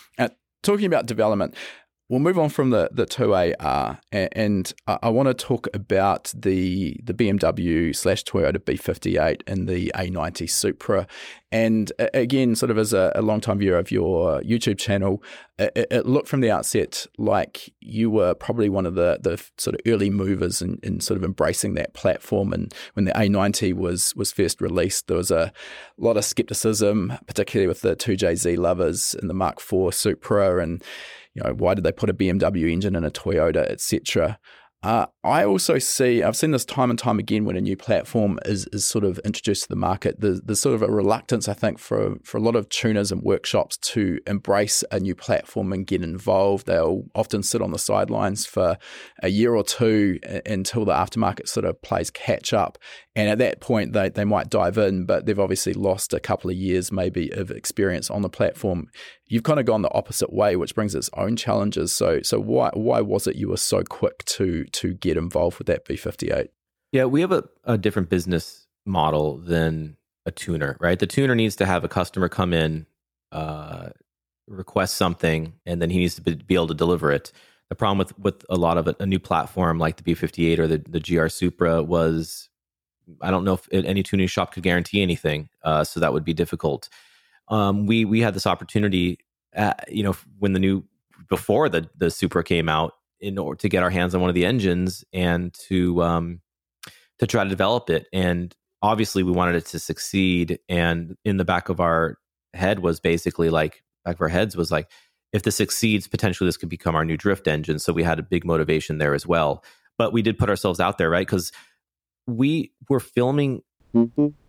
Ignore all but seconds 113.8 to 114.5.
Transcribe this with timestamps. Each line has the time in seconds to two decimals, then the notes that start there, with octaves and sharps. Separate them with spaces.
113.95 A#2
114.18 D3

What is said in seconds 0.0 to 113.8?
Uh, talking about development, We'll move on from the the two AR, and I want to talk about the the BMW slash Toyota B58 and the A90 Supra. And again, sort of as a, a long time viewer of your YouTube channel, it, it, looked from the outset like you were probably one of the the sort of early movers in, in sort of embracing that platform. And when the A90 was was first released, there was a lot of skepticism, particularly with the 2JZ lovers and the Mark IV Supra and you know, why did they put a BMW engine in a Toyota, etc. Uh, I also see, I've seen this time and time again when a new platform is, is sort of introduced to the market. There's, there's sort of a reluctance, I think, for, for a lot of tuners and workshops to embrace a new platform and get involved. They'll often sit on the sidelines for a year or two until the aftermarket sort of plays catch up. And at that point, they, they might dive in, but they've obviously lost a couple of years maybe of experience on the platform. You've kind of gone the opposite way, which brings its own challenges. So, so why why was it you were so quick to to get involved with that B58? Yeah, we have a, a different business model than a tuner, right? The tuner needs to have a customer come in, uh, request something, and then he needs to be able to deliver it. The problem with with a lot of it, a new platform like the B58 or the, the GR Supra was I don't know if any tuning shop could guarantee anything, uh, so that would be difficult. Um, we we had this opportunity, at, you know, when the new before the the Supra came out, in order to get our hands on one of the engines and to um, to try to develop it. And obviously, we wanted it to succeed. And in the back of our head was basically like back of our heads was like, if this succeeds, potentially this could become our new drift engine. So we had a big motivation there as well. But we did put ourselves out there, right? Because we were filming